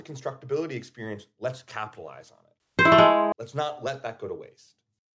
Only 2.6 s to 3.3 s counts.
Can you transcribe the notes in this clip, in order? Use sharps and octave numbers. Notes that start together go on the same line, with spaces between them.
C5
E4
A3
G#3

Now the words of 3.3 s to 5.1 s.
Let's not let that go to waste.